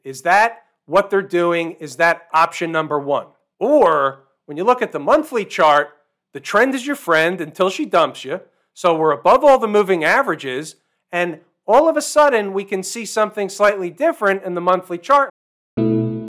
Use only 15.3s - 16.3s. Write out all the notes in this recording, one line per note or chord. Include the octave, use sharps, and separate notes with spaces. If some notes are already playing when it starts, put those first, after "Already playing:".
B2 A3 E4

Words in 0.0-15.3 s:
Is that what they're doing? Is that option number one? Or when you look at the monthly chart, the trend is your friend until she dumps you. So we're above all the moving averages, and all of a sudden we can see something slightly different in the monthly chart,